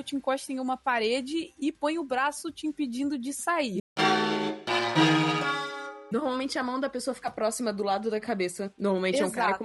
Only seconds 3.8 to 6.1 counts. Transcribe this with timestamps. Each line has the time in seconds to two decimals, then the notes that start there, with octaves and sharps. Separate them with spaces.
3.97 D#2 G#3 F#4
4.67 A2
4.95 D3 A#3 G#4
5.41 C#4